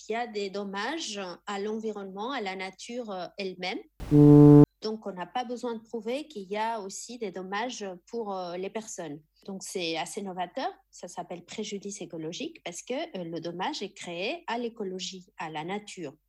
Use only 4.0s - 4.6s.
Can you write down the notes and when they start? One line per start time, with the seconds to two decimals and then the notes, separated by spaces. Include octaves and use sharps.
4.12 D3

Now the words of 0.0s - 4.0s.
il y a des dommages à l'environnement, à la nature euh, elle-même.